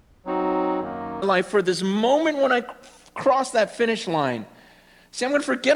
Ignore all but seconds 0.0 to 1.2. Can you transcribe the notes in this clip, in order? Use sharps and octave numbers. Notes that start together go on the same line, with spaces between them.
F#3 C4 D#4 F#4
F#2 D#3 A#3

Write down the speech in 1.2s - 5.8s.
life for this moment when I cross that finish line. See, I'm going to forget